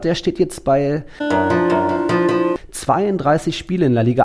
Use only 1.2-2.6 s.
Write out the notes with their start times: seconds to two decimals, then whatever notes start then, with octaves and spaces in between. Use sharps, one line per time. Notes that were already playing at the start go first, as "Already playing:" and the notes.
Already playing: D4
1.30 F#2
1.50 F3
1.70 F#2
1.89 F3
2.09 F3
2.29 F3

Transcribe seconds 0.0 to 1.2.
Der steht jetzt bei